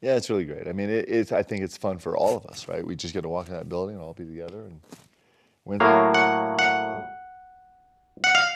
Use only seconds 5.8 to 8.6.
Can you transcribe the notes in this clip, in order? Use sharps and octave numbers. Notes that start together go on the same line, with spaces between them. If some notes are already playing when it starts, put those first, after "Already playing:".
Already playing: A2 F#3 A#3 F5
F#5
F#5
F#5
F5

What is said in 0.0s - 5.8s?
Yeah, it's really great. I mean, it, it's. I think it's fun for all of us, right? We just get to walk in that building and all be together and win